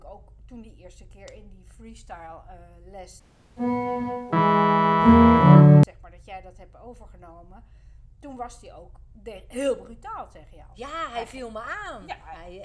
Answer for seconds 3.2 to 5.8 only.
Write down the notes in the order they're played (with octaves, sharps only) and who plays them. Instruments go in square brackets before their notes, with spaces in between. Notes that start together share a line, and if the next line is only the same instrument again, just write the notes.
[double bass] B3
[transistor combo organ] E3 [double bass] G#3
[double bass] E2 A#3
D3 F#3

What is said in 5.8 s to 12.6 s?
zeg maar, dat jij dat hebt overgenomen. Toen was hij ook de- heel brutaal tegen jou. Ja, hij viel me aan. Ja. Hij,